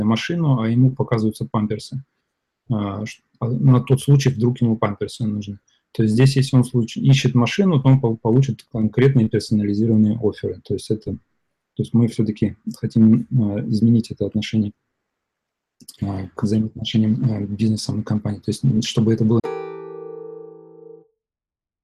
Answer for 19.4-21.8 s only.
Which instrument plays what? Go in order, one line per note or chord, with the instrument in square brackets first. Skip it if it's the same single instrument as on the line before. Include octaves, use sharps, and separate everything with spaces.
[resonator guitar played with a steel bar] E3 G4 [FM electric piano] A4 A#4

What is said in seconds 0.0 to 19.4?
машину, а ему показываются памперсы. А, а, на тот случай, вдруг ему памперсы нужны. То есть здесь, если он ищет машину, то он получит конкретные персонализированные оферы. То есть это, то есть мы все-таки хотим изменить это отношение. А, к взаимоотношениям бизнеса и компании. То есть, чтобы это было